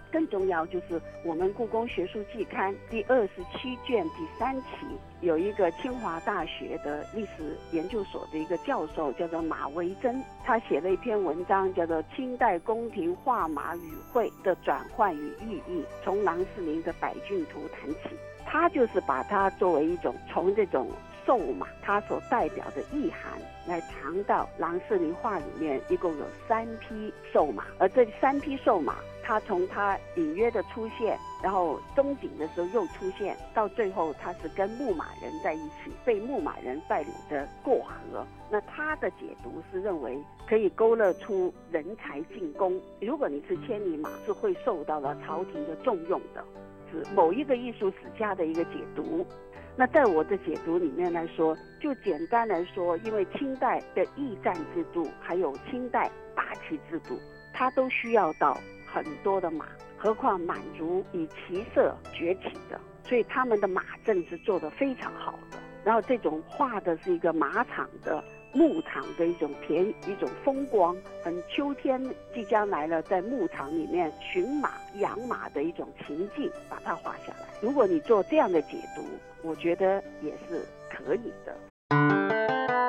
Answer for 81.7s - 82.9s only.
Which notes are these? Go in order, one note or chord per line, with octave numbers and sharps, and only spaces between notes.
D3
G3
A3
C4
B3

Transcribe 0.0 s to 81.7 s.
更重要就是我们故宫学术季刊第二十七卷第三期有一个清华大学的历史研究所的一个教授叫做马维珍，他写了一篇文章叫做《清代宫廷画马语汇的转换与意义》，从郎世宁的《百骏图》谈起。他就是把它作为一种从这种瘦马，它所代表的意涵来谈到郎世宁画里面一共有三匹瘦马，而这三匹瘦马，它从它隐约的出现，然后中景的时候又出现，到最后它是跟牧马人在一起，被牧马人带领着过河。那他的解读是认为可以勾勒出人才进宫，如果你是千里马，是会受到了朝廷的重用的。是某一个艺术史家的一个解读，那在我的解读里面来说，就简单来说，因为清代的驿站制度，还有清代大旗制度，它都需要到很多的马，何况满族以骑射崛起的，所以他们的马阵是做得非常好的。然后这种画的是一个马场的。牧场的一种田，一种风光，很秋天即将来了，在牧场里面驯马、养马的一种情境，把它画下来。如果你做这样的解读，我觉得也是可以的。